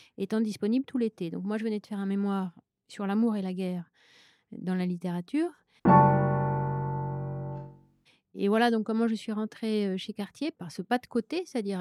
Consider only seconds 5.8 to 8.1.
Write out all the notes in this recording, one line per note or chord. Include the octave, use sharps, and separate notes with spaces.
F#1 G3 A5 C#6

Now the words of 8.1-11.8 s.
Et voilà donc comment je suis rentrée chez Cartier par ce pas de côté, c'est-à-dire